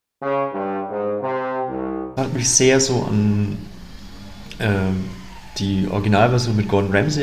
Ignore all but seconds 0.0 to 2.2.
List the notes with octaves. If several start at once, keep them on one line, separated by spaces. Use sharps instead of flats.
C#3
G2
G#2
C3
C2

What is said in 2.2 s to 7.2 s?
hat mich sehr so an äh, die Originalversion mit Gordon Ramsay